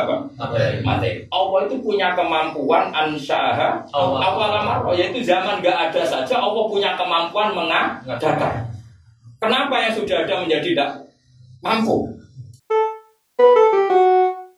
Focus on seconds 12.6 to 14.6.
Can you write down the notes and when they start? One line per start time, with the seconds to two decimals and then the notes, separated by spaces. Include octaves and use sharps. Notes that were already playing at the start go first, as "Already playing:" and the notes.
12.71 A4
13.39 B4
13.56 A4
13.73 G4
13.90 F#4